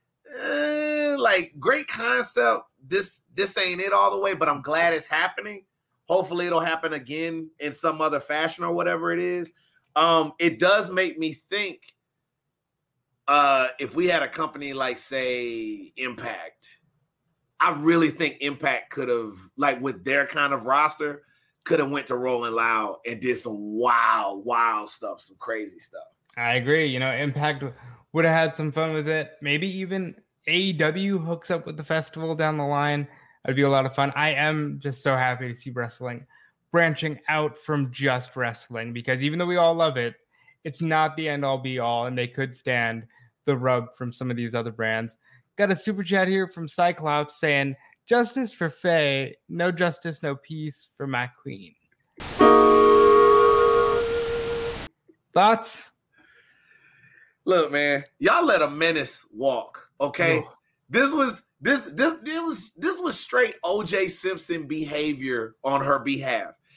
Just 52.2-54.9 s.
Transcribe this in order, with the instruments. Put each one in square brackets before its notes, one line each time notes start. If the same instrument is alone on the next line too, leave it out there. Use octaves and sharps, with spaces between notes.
[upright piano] A#3 D#4 F#4 [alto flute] G#4 [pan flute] A#4 [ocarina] C#6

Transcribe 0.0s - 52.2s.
eh, like great concept. This this ain't it all the way, but I'm glad it's happening. Hopefully, it'll happen again in some other fashion or whatever it is. Um, it does make me think. Uh, if we had a company like, say, Impact, I really think Impact could have, like, with their kind of roster, could have went to Rolling Loud and did some wild, wild stuff, some crazy stuff. I agree. You know, Impact would have had some fun with it. Maybe even AEW hooks up with the festival down the line. It'd be a lot of fun. I am just so happy to see wrestling branching out from just wrestling because even though we all love it, it's not the end all be all, and they could stand the rub from some of these other brands. Got a super chat here from Cyclops saying, Justice for Faye, no justice, no peace for my queen.